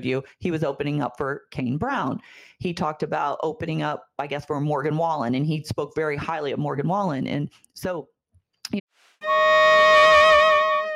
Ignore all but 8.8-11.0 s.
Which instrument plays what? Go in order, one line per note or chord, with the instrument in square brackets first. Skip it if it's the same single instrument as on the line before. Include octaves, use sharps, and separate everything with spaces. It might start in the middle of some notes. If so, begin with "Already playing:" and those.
[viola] D#5 [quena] C#6